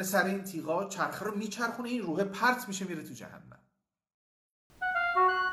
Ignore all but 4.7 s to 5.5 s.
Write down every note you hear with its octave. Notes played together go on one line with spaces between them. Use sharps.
F#5
F5
F#4
F#6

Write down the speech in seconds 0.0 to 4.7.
سر این تیغا چرخه رو میچرخونه این روح پرت میشه میره تو جهنم.